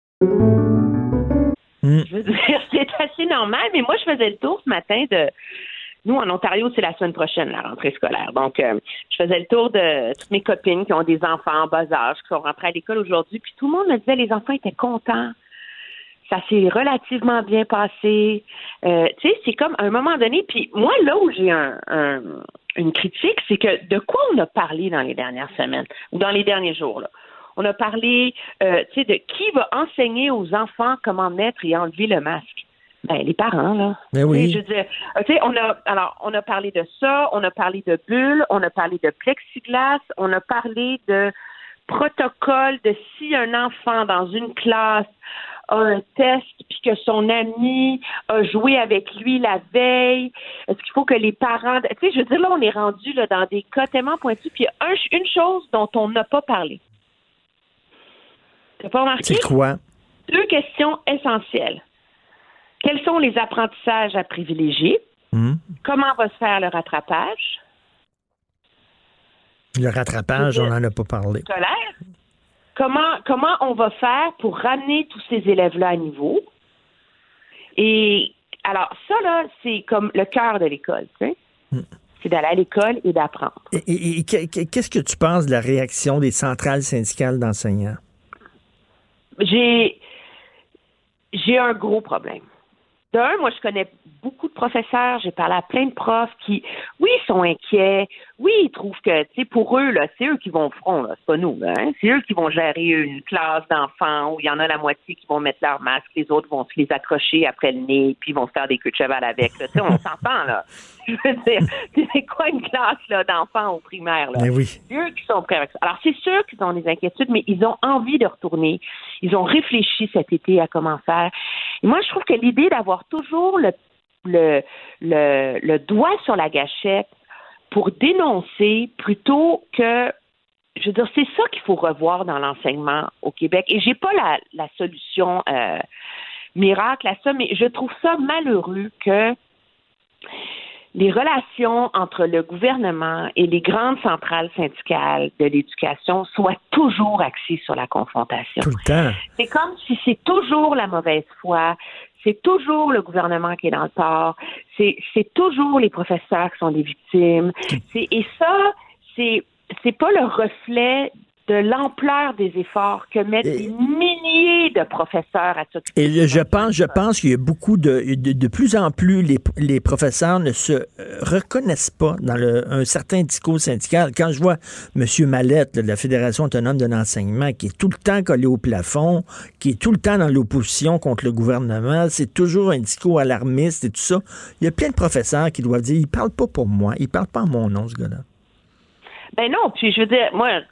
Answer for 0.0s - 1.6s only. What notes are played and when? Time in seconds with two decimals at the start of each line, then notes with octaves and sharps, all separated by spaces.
0.21 F#3
0.30 G#3
0.39 A2 A3
0.58 D4
0.76 B2
0.94 B2
1.12 C#2 B3
1.30 C#4 D4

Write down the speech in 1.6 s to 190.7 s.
Hmm. Je veux dire, c'est assez normal, mais moi, je faisais le tour ce matin de, Nous, en Ontario, c'est la semaine prochaine, la rentrée scolaire. Donc, euh, je faisais le tour de toutes mes copines qui ont des enfants en bas âge, qui sont rentrés à l'école aujourd'hui, puis tout le monde me disait les enfants étaient contents. Ça s'est relativement bien passé. Euh, tu sais, c'est comme à un moment donné, puis moi, là où j'ai un, un- une critique, c'est que de quoi on a parlé dans les dernières semaines ou dans les derniers jours, là? On a parlé, euh, tu sais, de qui va enseigner aux enfants comment mettre et enlever le masque. Ben, les parents, là. Ben oui. Je veux dire, euh, tu sais, on a, alors, on a parlé de ça, on a parlé de bulles, on a parlé de plexiglas, on a parlé de protocole de si un enfant dans une classe a un test puis que son ami a joué avec lui la veille, est-ce qu'il faut que les parents, tu sais, je veux dire là, on est rendu là dans des cas tellement pointus. Puis il y a un- une chose dont on n'a pas parlé. T'as pas remarqué? C'est quoi? Deux questions essentielles. Quels sont les apprentissages à privilégier? Hmm? Comment va se faire le rattrapage? Le rattrapage, on n'en a pas parlé. scolaire? Comment, comment on va faire pour ramener tous ces élèves-là à niveau? Et alors, ça, là, c'est comme le cœur de l'école, tu sais. C'est d'aller à l'école et d'apprendre. Et, et- et qu'est- qu'est-ce que tu penses de la réaction des centrales syndicales d'enseignants? J'ai j'ai un gros problème. D'un, moi, je connais beaucoup de professeurs, j'ai parlé à plein de profs qui, oui, sont inquiets, oui, ils trouvent que, tu sais, pour eux, là, c'est eux qui vont au front, là, c'est pas nous, là, hein. c'est eux qui vont gérer une classe d'enfants où il y en a la moitié qui vont mettre leur masque, les autres vont se les accrocher après le nez, puis vont se faire des queues de cheval avec. Tu sais, on s'entend, là. Je veux dire, c'est quoi une classe, là, d'enfants au primaire, là? Oui. C'est eux qui sont prêts avec ça. Alors, c'est sûr qu'ils ont des inquiétudes, mais ils ont envie de retourner. Ils ont réfléchi cet été à comment faire. Et moi, je trouve que l'idée d'avoir toujours le, doigt sur la gâchette pour dénoncer plutôt que je veux dire, c'est ça qu'il faut revoir dans l'enseignement au Québec. Et j'ai pas la, la solution euh, miracle à ça, mais je trouve ça malheureux que les relations entre le gouvernement et les grandes centrales syndicales de l'éducation soient toujours axées sur la confrontation. Tout le temps. C'est comme si c'est toujours la mauvaise foi, c'est toujours le gouvernement qui est dans le tort, c'est c'est toujours les professeurs qui sont des victimes. C'est- Et ça, c'est c'est pas le reflet de l'ampleur des efforts que mettent des milliers de professeurs à s'occuper. Et je pense, je pense qu'il y a beaucoup de, de, de plus en plus les, les professeurs ne se euh, reconnaissent pas dans le, un certain discours syndical. Quand je vois M. Mallette là, de la Fédération autonome de l'enseignement qui est tout le temps collé au plafond, qui est tout le temps dans l'opposition contre le gouvernement, c'est toujours un discours alarmiste et tout ça. Il y a plein de professeurs qui doivent dire, il parle pas pour moi, il parle pas en mon nom, ce gars-là. Ben non, puis je veux dire, moi,